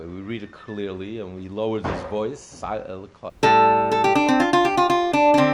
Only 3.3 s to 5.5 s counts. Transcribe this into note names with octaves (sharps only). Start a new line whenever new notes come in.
A2 G3 A4
A4
G4
D4
C4
F4
F4
G4
F4
F4
D4
D4
D3 C4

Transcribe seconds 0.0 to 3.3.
We read it clearly, and we lower his voice si- uh,